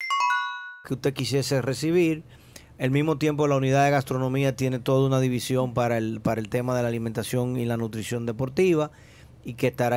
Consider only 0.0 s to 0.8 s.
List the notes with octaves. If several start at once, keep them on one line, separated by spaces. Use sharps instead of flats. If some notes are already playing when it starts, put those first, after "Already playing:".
C7
C#6
B5
F#6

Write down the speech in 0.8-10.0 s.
que usted quisiese recibir. Al mismo tiempo la unidad de gastronomía tiene toda una división para el, para el tema de la alimentación y la nutrición deportiva y que estará